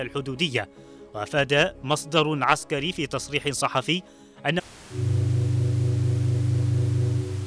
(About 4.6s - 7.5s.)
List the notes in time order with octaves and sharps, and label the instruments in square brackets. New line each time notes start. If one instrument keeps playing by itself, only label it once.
[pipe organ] G2 B2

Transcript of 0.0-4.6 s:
الحدودية وأفاد مصدر عسكري في تصريح صحفي أن